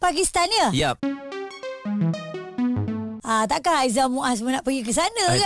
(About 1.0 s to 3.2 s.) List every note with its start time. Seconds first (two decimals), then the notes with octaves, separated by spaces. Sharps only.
1.03 C#4
1.32 G4
1.51 C#6
1.63 C5
1.85 G#3
2.01 E3
2.14 D#5
2.34 F#4
2.58 B3
2.76 G#2
2.88 A3